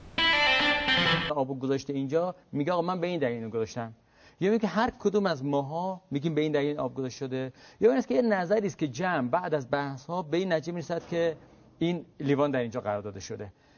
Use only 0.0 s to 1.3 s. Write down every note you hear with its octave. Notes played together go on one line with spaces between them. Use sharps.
E4
D4
C4
D4
C4
F3
E3